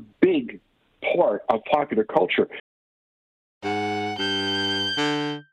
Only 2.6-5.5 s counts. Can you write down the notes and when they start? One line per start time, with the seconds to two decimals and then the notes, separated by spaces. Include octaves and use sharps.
3.63 G#2 F#5
4.19 G2 G6
4.97 D3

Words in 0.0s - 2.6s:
big part of popular culture.